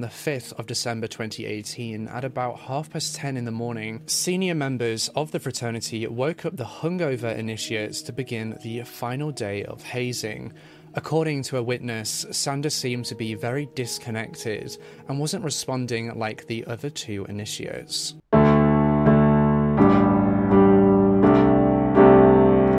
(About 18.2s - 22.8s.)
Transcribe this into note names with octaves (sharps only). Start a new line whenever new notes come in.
D2 D3 A3
D2 D3 A3
A1 G2 G3 D4 G4
A1 G2 G3 D4 G4
C2 C3 A3 D4 G4
C2 C3 A3 D4 G4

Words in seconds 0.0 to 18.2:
the 5th of December 2018, at about half past 10 in the morning, senior members of the fraternity woke up the hungover initiates to begin the final day of hazing. According to a witness, Sanda seemed to be very disconnected and wasn't responding like the other two initiates.